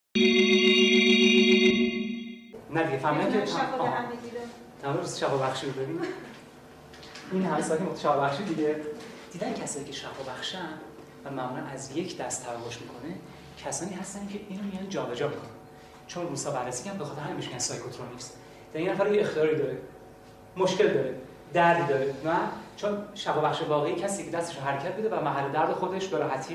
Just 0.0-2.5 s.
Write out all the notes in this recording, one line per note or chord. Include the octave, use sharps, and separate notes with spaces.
G#3 A#3 F#4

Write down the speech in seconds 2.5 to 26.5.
نه دیگه فهمیدن که شفا به همه گیره. تمام شفا بخشی رو داریم. این همه سالی شفا بخشی دیگه. دیدن کسایی که شفا بخشن و معمولا از یک دست تراوش می‌کنه کسانی هستن که اینو میان جابجا می‌کنن. چون روسا بررسی کردن به خاطر همین میشن psychotronics. در این نفر یه اختیاری داره. مشکل داره. دردی داره. نه؟ چون شفا بخش واقعی کسی که دستش حرکت بده و محل درد خودش به راحتی